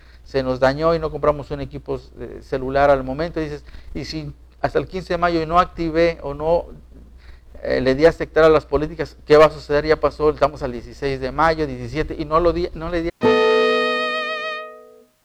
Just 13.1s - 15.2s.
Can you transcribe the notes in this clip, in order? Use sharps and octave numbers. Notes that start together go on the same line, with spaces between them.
B3 A4 D#5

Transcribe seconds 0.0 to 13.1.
se nos dañó y no compramos un equipo celular al momento. Y dices, y si hasta el 15 de mayo y no activé o no eh, le di a aceptar a las políticas, ¿qué va a suceder? Ya pasó, estamos al 16 de mayo, 17, y no, lo di, no le di